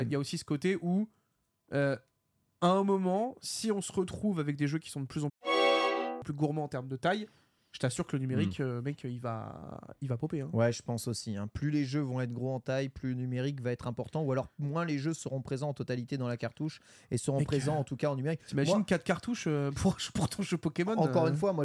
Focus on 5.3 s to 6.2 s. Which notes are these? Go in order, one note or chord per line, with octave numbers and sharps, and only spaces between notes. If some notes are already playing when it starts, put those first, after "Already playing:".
B3 E4 G4 C#5 C#6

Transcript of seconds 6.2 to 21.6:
plus gourmands en termes de taille, je t'assure que le numérique, euh, mec, il va, il va popper. hein. Ouais, je pense aussi. hein. Plus les jeux vont être gros en taille, plus le numérique va être important, ou alors moins les jeux seront présents en totalité dans la cartouche et seront Mec, présents en tout cas en numérique. T'imagines Moi- 4 cartouches euh, pour, pour ton jeu Pokémon Encore euh, une fois, moi